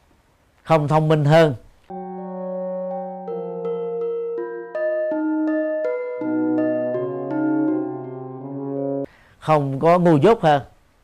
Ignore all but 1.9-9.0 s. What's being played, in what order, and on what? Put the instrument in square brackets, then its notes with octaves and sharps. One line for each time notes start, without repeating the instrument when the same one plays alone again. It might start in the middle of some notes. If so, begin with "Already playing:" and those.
Already playing: [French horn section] F#3 [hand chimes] G5
[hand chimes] D5
G5
G5
[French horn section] F3 [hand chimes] A#4
[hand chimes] A#4
A#4
F4
D#5
D#4
D#5
B4
[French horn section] B2 [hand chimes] D#4
[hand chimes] D#5
[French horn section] C#3 [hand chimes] F#4
[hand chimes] D#4
[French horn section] C3 [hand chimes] F#4
[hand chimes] F#4
[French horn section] C#3 [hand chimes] F#4
[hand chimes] C5